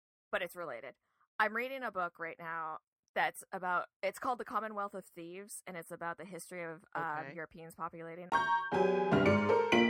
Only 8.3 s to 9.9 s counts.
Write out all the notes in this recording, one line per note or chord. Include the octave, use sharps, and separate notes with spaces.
A#5 C#6 G6
E2 F#3 G4 G#5
F1 C2 G2 B3 F6
G#2 D5 C#7
A4 A#4 C5
A#1 A#3 F4 B6 D7 F#7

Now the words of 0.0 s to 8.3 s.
but it's related. I'm reading a book right now that's about. It's called The Commonwealth of Thieves, and it's about the history of um, Europeans populating